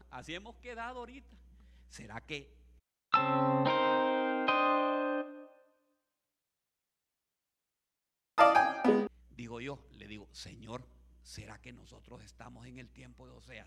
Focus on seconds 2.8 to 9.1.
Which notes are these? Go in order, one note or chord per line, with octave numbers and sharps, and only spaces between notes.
C#3 C4 A5 E6
C4 D#4 A#4 C5
D4 C5 D#5 G5
D5 D#5 F5 A5 D#6
G5 G#5
G#3 B3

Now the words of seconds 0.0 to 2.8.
Así hemos quedado ahorita. ¿Será que,